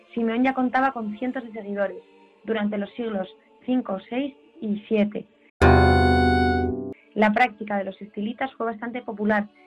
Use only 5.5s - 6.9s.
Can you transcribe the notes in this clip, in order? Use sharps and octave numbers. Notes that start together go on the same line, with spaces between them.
E2 G2 C3 B3 F4 F#4 F#5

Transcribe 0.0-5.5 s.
Simeón ya contaba con cientos de seguidores. Durante los siglos V, VI y VII,